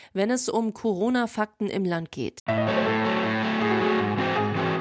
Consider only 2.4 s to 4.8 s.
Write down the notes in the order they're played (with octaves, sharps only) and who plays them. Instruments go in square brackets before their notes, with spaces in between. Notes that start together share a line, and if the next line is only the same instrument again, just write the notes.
[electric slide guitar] A2 [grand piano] E5
[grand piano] D#5
[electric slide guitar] F#3 A3 [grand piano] C#5
[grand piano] C5
[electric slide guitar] A2 [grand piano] A4
[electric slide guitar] F#3 A3
A2
F#3 A3
[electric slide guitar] A2 [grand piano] G#4
[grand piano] F#4
[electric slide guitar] F#3 A3 [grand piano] G#4
[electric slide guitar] G#2
E3 C4 F#4 C5
[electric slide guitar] G#2 [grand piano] G#4
[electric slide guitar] E3 C4 F#4 C5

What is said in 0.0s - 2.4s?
wenn es um Corona-Fakten im Land geht.